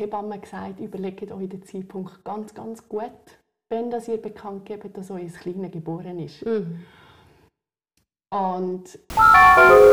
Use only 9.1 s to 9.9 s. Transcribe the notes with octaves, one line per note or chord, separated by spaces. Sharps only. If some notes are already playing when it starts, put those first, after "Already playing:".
A5 E6 F6
F#5 G5 C#6 A6 D7
F#4 B4 E5 C6 F6 D7
G#4 C5 D#6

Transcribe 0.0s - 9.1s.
Hebammen gesagt, überlegt euch den Zeitpunkt ganz, ganz gut, wenn das ihr bekannt gebt, dass euer Kleines geboren ist. Mhm. Und